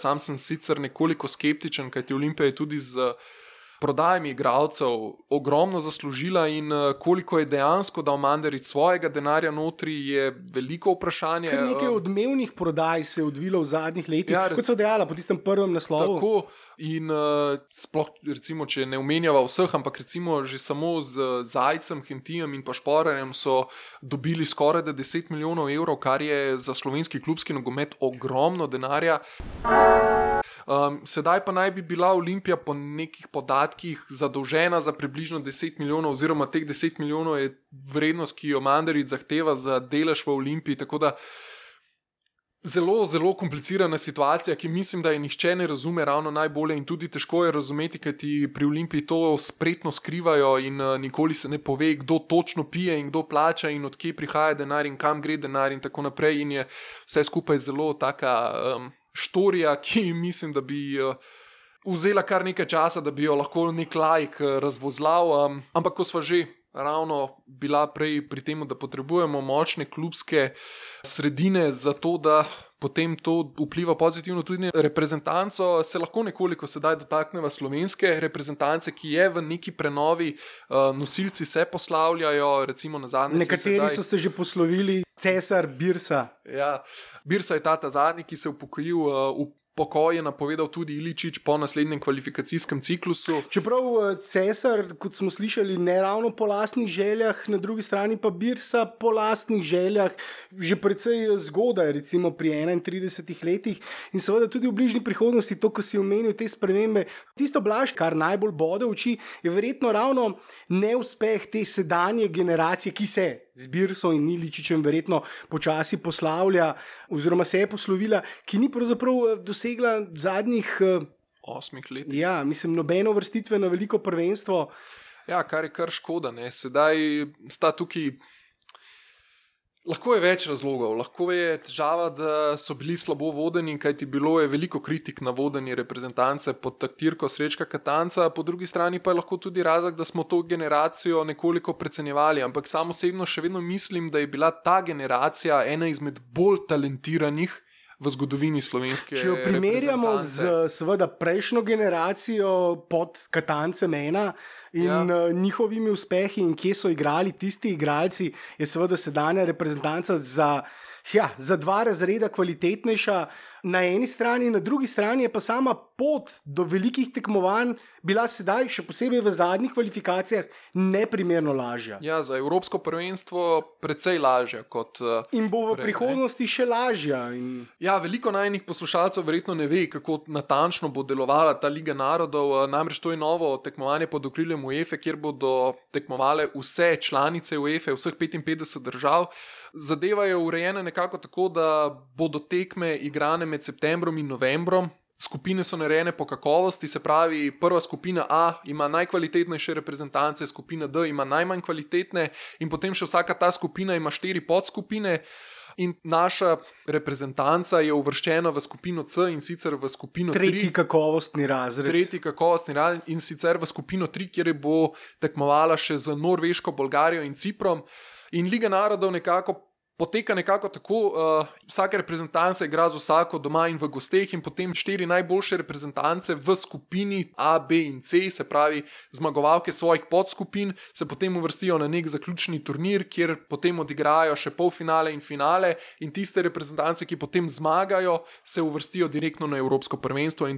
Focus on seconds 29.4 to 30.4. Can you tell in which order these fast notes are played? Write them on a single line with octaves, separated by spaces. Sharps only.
A#3 A3 F#4 C#4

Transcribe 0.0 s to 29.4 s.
Sam sem sicer nekoliko skeptičen, kajti Olimpija je tudi z prodajami igralcev ogromno zaslužila in uh, koliko je dejansko dal Mandarič svojega denarja notri, je veliko vprašanje. Kar nekaj Um, odmevnih prodaj se je odvilo v zadnjih letih, Ja, kot so dejala po tistem prvem naslovu. Tako, in uh, sploh, recimo, če ne omenjava vseh, ampak recimo že samo z Zajcem, Hentijem in pa Šporarjem so dobili skoraj 10 milijonov evrov, kar je za slovenski klubski nogomet ogromno denarja.